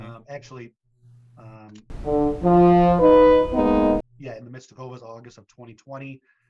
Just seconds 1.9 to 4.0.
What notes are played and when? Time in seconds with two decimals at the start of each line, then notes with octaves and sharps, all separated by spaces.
2.04 D3
2.43 F3
3.00 D#4 B4
3.53 G#3 A#3 B3 D#4